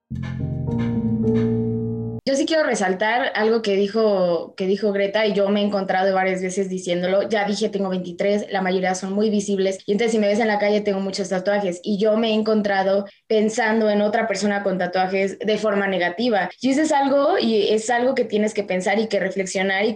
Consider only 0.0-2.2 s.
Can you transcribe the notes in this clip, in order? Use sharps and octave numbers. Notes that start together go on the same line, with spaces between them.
F1
F2 C3 D#3
A#1 A#4
A2
A#1 A4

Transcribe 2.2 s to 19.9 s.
Yo sí quiero resaltar algo que dijo, que dijo Greta y yo me he encontrado varias veces diciéndolo. Ya dije, tengo 23, la mayoría son muy visibles. Y entonces si me ves en la calle tengo muchos tatuajes y yo me he encontrado pensando en otra persona con tatuajes de forma negativa. Y eso es algo y es algo que tienes que pensar y que reflexionar y